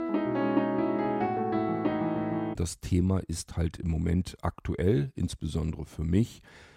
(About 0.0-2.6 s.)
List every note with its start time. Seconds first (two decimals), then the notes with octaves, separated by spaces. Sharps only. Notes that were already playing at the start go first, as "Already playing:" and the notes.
Already playing: B3 E4
0.09 G#3
0.14 D#4
0.25 B2
0.35 C#4
0.41 G#3
0.57 G#3 D#4
0.73 B2
0.78 E4
0.89 G#3
0.99 G#4
1.05 B2
1.20 A2 F#4
1.36 A3
1.52 A2 E4
1.69 E3
1.85 A2 D#4
2.01 E3
2.16 A2
2.32 E3